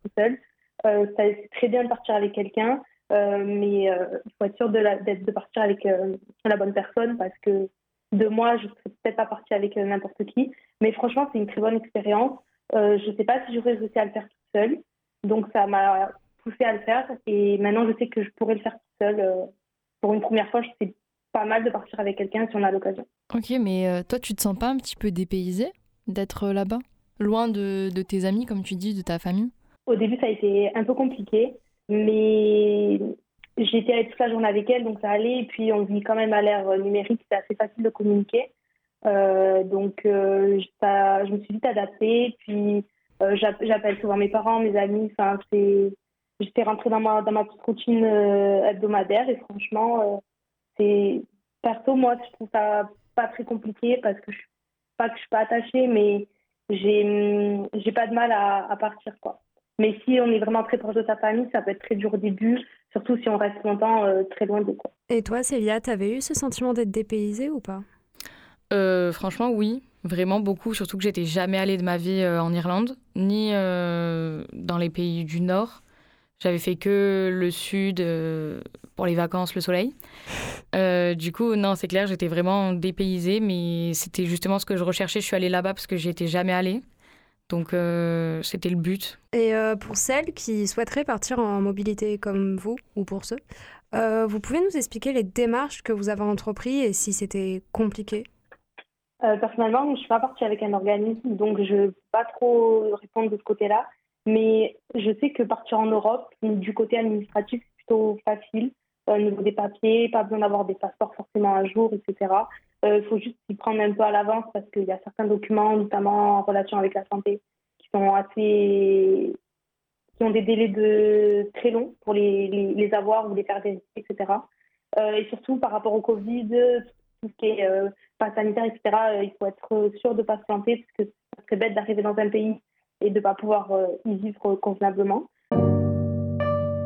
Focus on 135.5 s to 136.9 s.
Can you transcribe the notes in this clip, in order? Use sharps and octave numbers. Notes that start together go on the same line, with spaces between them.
G2 D3 F#3 A#3 D5
D5